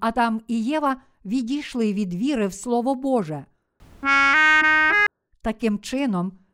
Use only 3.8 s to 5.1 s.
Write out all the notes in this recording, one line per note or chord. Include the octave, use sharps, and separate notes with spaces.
C#4
D#4
D#4
G#4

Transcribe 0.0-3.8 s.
Адам і Єва відійшли від віри в Слово Боже.